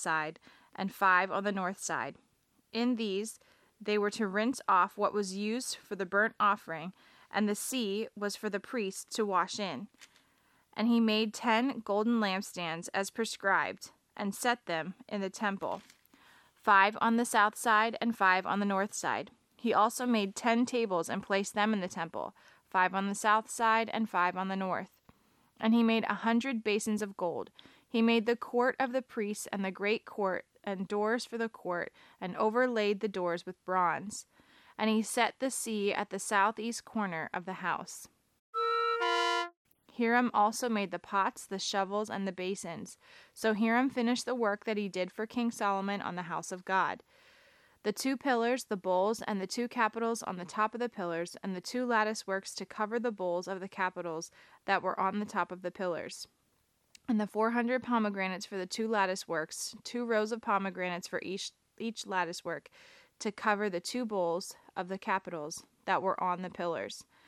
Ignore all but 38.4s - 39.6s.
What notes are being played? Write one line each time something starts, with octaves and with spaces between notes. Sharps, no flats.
A#4 E6
F4 B5